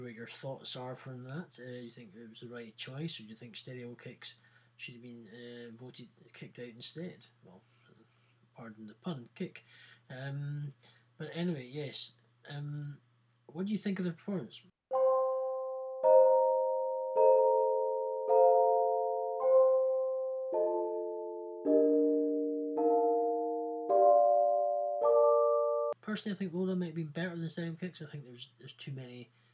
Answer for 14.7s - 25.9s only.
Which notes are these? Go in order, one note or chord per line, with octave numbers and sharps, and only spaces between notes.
C5 G5 C6
C5 D#5 A#5
A4 C5 D#5 A#5
A4 C5 F5 A#5
C5 G5 C6
F4 A4 D#5 A5
D4 G4 A#4 D#5
D#4 A#4 F5 A5
G4 D5 F5 C6
A#4 D5 A5 D6